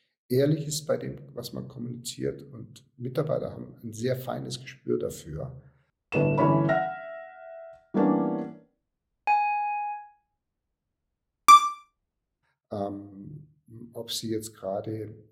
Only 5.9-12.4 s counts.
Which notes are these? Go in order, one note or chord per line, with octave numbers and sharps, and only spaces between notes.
G1 A2 B4 E7
G1 E3 C#4 C#5 B5
E5 F#5 F6 A#6
E3 G3 A#3 B3 C#4 D4
G#5
D6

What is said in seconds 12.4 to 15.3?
ähm, ob sie jetzt gerade,